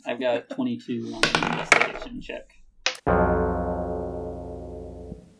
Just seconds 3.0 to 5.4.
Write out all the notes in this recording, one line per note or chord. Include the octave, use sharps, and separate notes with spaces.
B1 F2 F3 F#3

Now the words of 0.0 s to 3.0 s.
I've got twenty two on the investigation check.